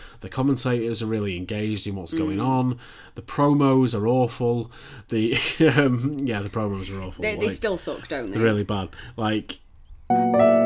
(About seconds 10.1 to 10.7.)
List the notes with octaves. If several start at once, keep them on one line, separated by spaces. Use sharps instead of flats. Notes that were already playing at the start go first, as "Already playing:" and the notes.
Already playing: A#2 F#3 B3 F#5
D5
E5